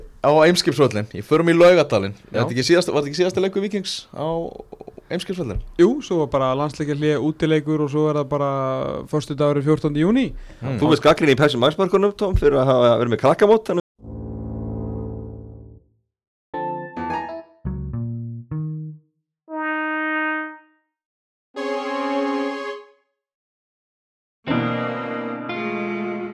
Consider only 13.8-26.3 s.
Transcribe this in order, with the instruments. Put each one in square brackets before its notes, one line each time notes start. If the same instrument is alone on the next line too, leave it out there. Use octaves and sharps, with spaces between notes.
[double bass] A1 D2
[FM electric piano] D3 F3 C4 [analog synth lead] A5
[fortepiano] E2 [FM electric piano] F3
[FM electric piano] E3 [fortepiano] G#5 A#5
[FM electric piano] E4
[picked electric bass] C#2 F#3
A#2
D#3
[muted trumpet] D#4
[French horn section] C4 C#4 [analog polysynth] G#4 C#5 C6
[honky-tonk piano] B2 D3 E3 [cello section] A#3 [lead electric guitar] C4 D4
[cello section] G#3 A3 [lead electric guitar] F4